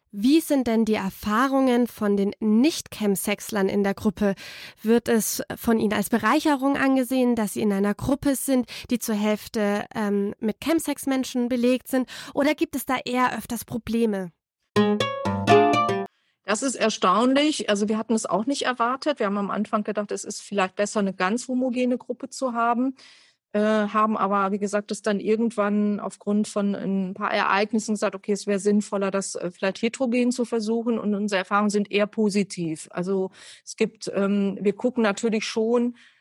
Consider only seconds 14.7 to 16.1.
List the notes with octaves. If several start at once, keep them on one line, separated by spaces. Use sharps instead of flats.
G#3
C#5
G2
D4 F4 G#4
D5
G3